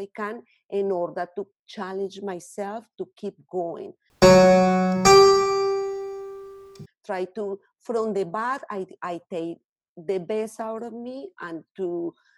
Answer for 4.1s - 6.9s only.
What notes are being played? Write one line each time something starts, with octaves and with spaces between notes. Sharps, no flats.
F#3
G4